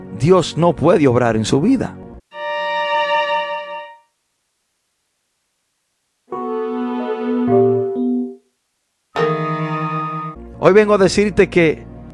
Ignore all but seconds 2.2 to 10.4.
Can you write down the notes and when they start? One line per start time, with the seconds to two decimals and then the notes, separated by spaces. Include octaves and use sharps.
2.36 D5 A#5
6.32 B3 F#4 A4 B4
7.00 D#5
7.47 A#2 G4 D5 F5
7.96 B3
9.16 D#3 E3 A3 A#3 G#4 D#6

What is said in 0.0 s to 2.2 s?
Dios no puede obrar en su vida.